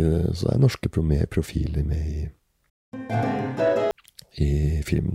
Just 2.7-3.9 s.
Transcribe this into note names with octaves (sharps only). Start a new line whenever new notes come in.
C4
B2 D3 F#4 C5 F5 G5
B2 D3 G#3 C4 G4
C3
D#4 E4 G4 B4 C#5 E5
G#4 D#5 E5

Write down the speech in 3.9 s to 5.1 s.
i filmen.